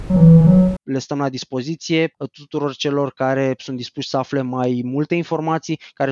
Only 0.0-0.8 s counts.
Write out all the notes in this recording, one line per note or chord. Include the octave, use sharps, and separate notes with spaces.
F#3
E3
E3
F#3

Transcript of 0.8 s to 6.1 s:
le stăm la dispoziție tuturor celor care sunt dispuși să afle mai multe informații, care